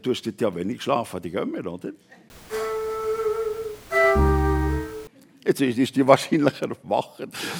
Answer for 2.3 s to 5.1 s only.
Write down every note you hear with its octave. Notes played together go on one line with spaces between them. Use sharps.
A4
G4 E5
C#2 D#4
A4